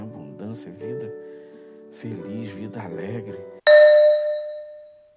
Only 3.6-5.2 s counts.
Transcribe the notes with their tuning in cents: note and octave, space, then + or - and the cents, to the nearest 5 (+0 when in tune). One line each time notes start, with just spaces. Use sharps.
D5 +40